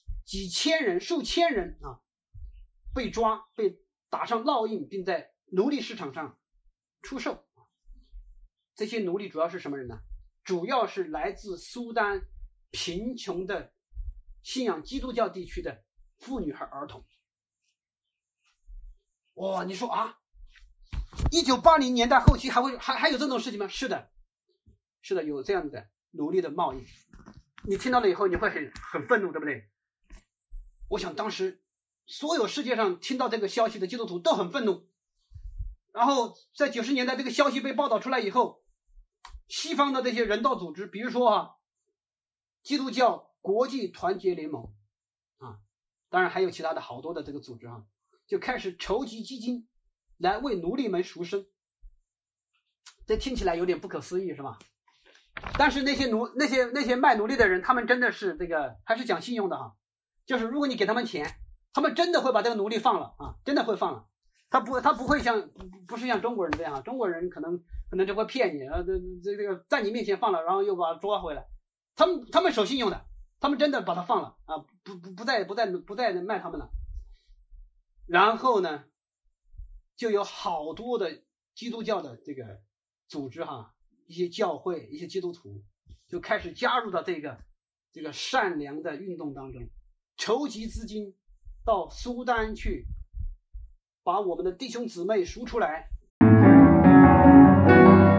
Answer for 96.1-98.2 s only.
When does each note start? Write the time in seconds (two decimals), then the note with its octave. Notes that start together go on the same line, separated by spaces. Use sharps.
96.21 A2
96.41 E3 G3 C#4 G4
96.62 E2
96.83 C#3 F#3 C#4
97.03 E2
97.23 C#3 F#3 C#4
97.45 G2
97.65 E3 B3 F#4
97.86 G2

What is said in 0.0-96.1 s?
几千人、数千人啊，被抓、被打上烙印，并在奴隶市场上出售。这些奴隶主要是什么人呢？主要是来自苏丹贫穷的信仰基督教地区的妇女和儿童。哇，你说啊，一九八零年代后期还会还还有这种事情吗？是的，是的，有这样的奴隶的贸易。你听到了以后，你会很很愤怒，对不对？我想当时所有世界上听到这个消息的基督徒都很愤怒。然后在九十年代这个消息被报道出来以后，西方的这些人道组织，比如说啊，基督教国际团结联盟啊，当然还有其他的好多的这个组织啊，就开始筹集基金来为奴隶们赎身。这听起来有点不可思议，是吧？但是那些奴、那些那些卖奴隶的人，他们真的是这个还是讲信用的哈，就是如果你给他们钱，他们真的会把这个奴隶放了啊，真的会放了。他不，他不会像不是像中国人这样，中国人可能可能就会骗你啊，这这这个在你面前放了，然后又把他抓回来。他们他们守信用的，他们真的把他放了啊，不不不再不再不再卖他们了。然后呢，就有好多的基督教的这个组织哈，一些教会、一些基督徒就开始加入到这个这个善良的运动当中，筹集资金到苏丹去，把我们的弟兄姊妹赎出来，